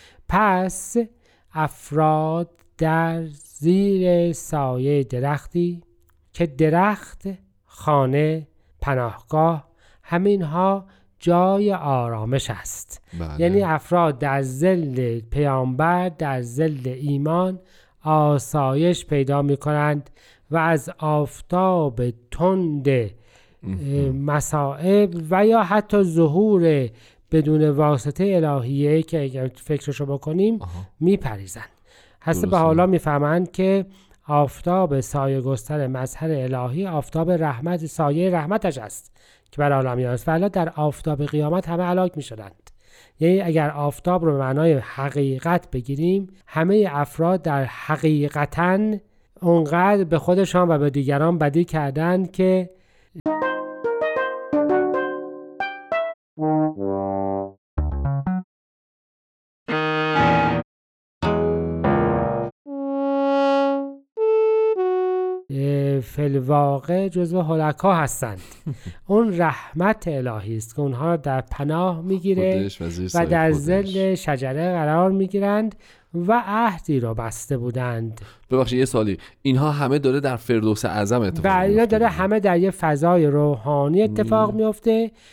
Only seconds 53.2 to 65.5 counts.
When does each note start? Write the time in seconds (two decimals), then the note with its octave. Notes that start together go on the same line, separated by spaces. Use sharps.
53.26 D#4
53.42 C5
53.84 A#4
54.01 D#5
54.16 C5
54.53 D4
54.69 F#4
54.94 C5
55.60 G5
55.92 E5
56.39 D#3
56.78 G2
57.78 D2
57.91 C#2
58.05 C#3
58.27 F#3
59.68 D#3
60.15 E2 A#2 C#4
61.22 E2 E3 F#3 G#3
61.84 C#2 A#2
62.68 C#4
64.18 A4
64.76 F#4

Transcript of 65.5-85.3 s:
فلواقع جزو هلکا هستند. اون رحمت الهی است که اونها در پناه می‌گیره و و در. زل شجره قرار می‌گیرند و عهدی را بسته بودند ببخشید یه سالی اینها همه داره در فردوس اعظم اتفاق و اینا داره. همه در یه فضای روحانی اتفاق میفته